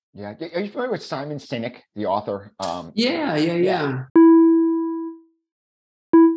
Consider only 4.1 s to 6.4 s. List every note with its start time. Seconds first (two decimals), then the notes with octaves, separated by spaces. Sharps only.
4.16 E4
6.13 E4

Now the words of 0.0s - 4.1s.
Yeah. Are you familiar with Simon Sinek, the author? Um, yeah, yeah, yeah.